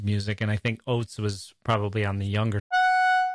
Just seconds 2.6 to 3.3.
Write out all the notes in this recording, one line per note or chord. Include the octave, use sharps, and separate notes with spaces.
F#5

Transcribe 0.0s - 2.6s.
music. And I think Oates was probably on the younger